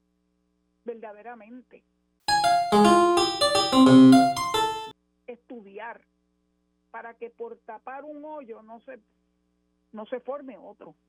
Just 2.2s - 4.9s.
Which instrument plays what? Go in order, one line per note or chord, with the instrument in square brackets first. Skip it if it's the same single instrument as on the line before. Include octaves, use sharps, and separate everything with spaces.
[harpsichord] G#5
F5
G#3
F4
G4
D5
G4
C4
C3
F5
C6
A4